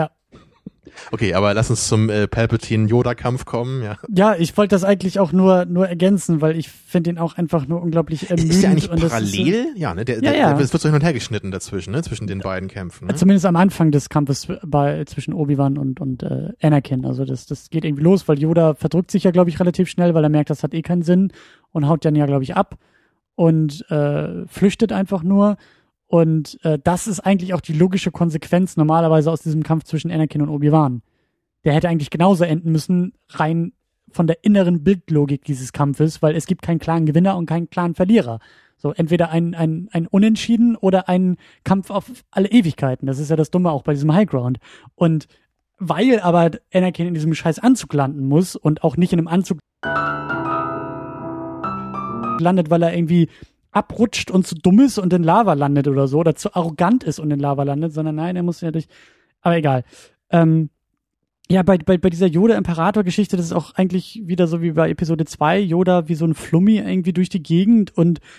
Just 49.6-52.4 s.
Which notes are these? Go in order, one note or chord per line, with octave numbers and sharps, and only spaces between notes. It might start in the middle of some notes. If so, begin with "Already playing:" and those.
D2 F#6
E6
F6
C3 E3 F6
D#6
E6
D2
C3 E3
C2 E6
D6
A#2
D#6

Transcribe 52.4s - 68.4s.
landet, weil er irgendwie abrutscht und zu dumm ist und in Lava landet oder so oder zu arrogant ist und in Lava landet, sondern nein, er muss ja durch. Aber egal. Ähm, ja, bei, bei, bei dieser Yoda-Imperator-Geschichte, das ist auch eigentlich wieder so wie bei Episode 2, Yoda wie so ein Flummi irgendwie durch die Gegend und